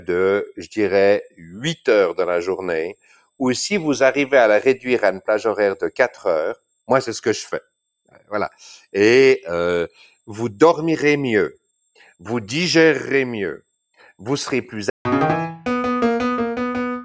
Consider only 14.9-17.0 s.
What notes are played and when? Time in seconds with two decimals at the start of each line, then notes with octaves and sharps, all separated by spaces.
15.05 B2
15.12 C#3
15.21 D#3
15.30 E3
15.66 B3
15.84 B3
16.02 A#3
16.20 B3
16.38 A#3
16.57 B3
16.75 B3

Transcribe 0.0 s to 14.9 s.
de, je dirais, 8 heures dans la journée, ou si vous arrivez à la réduire à une plage horaire de 4 heures, moi c'est ce que je fais. Voilà. Et euh, vous dormirez mieux, vous digérerez mieux, vous serez plus